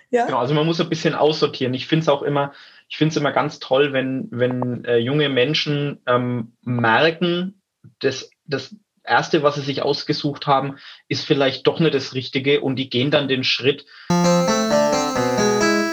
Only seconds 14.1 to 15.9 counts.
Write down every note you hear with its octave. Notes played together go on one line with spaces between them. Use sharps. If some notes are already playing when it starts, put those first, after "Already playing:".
Already playing: F3
C4
A3
D3
C4
B2
G#3
E4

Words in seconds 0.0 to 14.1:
Ja? Genau, also man muss so ein bisschen aussortieren. Ich finde es auch immer, ich finde es immer ganz toll, wenn, wenn äh, junge Menschen ähm, merken, dass das Erste, was sie sich ausgesucht haben, ist vielleicht doch nicht das Richtige und die gehen dann den Schritt,